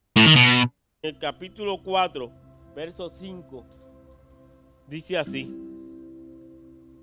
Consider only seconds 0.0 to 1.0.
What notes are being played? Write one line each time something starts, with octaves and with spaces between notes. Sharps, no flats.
A2
D#3
B2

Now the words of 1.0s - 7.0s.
el capítulo 4, verso 5, dice así.